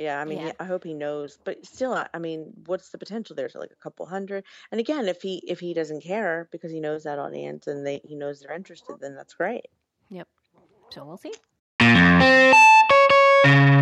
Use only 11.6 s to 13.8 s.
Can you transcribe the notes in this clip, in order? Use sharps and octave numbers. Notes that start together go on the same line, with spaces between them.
A#2
F2
C4
A5
C#5
C#5
C#3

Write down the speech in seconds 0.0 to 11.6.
Yeah, I mean, Yeah. I hope he knows, but still, I I mean, what's the potential there to like a couple hundred? And again, if he if he doesn't care because he knows that audience and they he knows they're interested, then that's great. Yep. So we'll see.